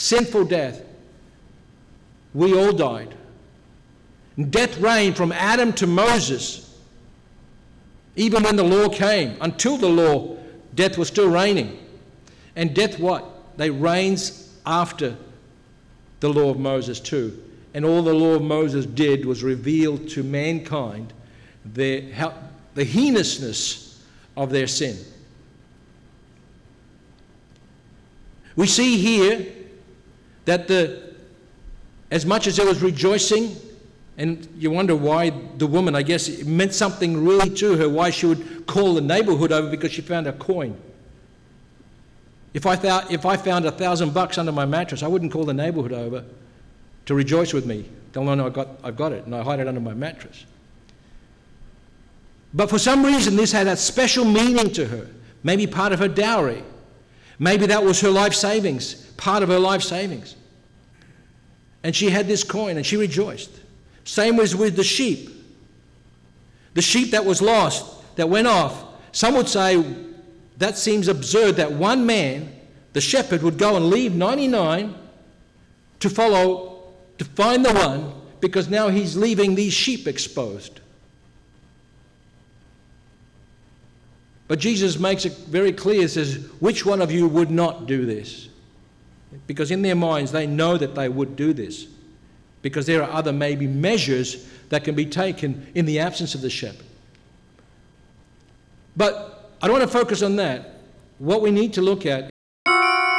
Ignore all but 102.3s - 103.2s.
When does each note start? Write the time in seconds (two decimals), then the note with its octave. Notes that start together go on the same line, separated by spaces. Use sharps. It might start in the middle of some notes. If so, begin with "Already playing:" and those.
102.66 F4 F#4 E6 C#7
102.82 D7